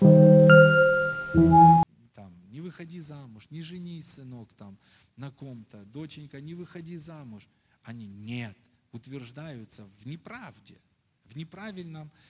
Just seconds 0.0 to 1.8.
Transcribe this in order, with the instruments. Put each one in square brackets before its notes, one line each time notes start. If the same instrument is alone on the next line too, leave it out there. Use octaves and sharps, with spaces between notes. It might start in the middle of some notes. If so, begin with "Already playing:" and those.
[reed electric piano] D#3 G3 [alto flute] C5
[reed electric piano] F6
[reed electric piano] E2 E3 [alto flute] E4
[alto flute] G#5